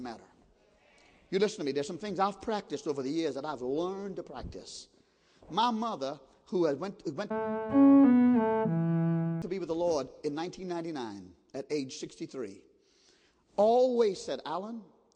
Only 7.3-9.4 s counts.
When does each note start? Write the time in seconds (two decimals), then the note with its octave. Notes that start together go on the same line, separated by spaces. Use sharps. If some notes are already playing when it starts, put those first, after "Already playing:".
Already playing: A3
7.71 C#4
8.04 B3
8.36 A3
8.68 E3